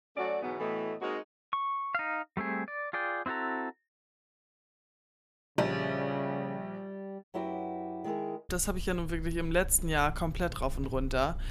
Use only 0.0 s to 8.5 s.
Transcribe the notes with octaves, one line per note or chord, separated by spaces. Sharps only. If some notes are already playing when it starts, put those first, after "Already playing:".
F#3 A3 C#4 F#4 D5
G#2 B2 E3 F#3 B3
A2 E3 A3 B3 F#4 D#5
G#3 A#3 C4 D#4 F#4 A#4
C#6
D#4 F5
G3 A3 C4 G#4
D5
F4 G#4 D5 G5
C4 E4 F#4 A4 A#5
A#1 C#3 G3
F#2 F#3 E4 F#4 G4 B4
D#3 G#3 E4 G#4 A#4